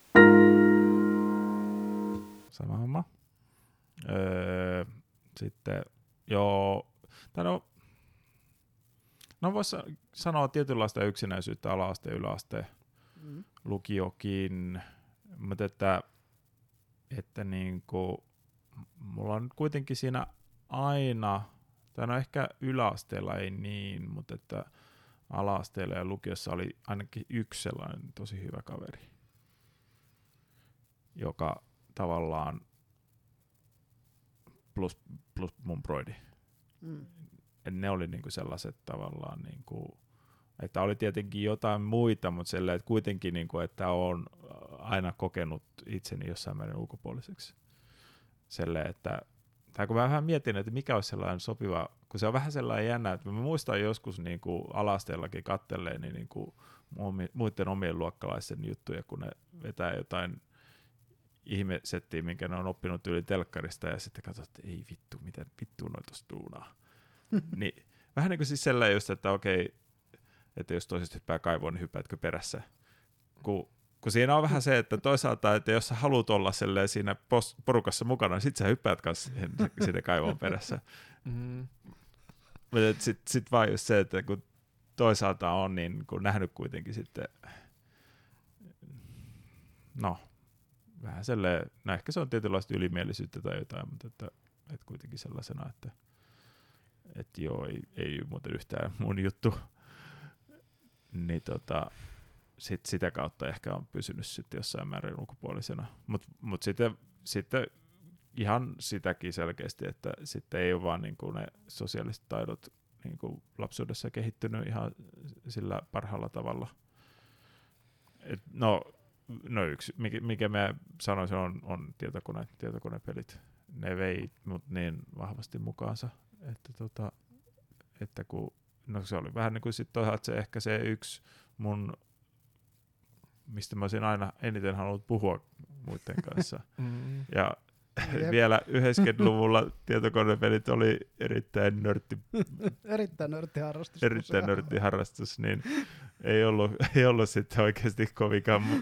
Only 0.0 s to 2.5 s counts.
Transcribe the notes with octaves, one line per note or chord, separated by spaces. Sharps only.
G#2 F4 A#4 F6 A#6